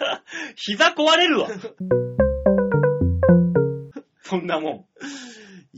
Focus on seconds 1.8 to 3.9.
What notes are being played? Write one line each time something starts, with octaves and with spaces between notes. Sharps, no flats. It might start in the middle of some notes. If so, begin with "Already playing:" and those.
Already playing: F#3
B2 B4
C#2 C5
G3 C5
B4
D3 A#4
B4
F2
C5
F3 B4
C#3 A#4